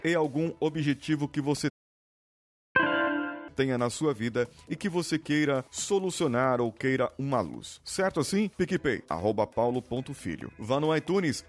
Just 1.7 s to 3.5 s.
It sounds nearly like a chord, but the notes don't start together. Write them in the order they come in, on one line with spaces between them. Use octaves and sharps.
C5 E4 D4 F5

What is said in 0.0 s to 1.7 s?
e algum objetivo que você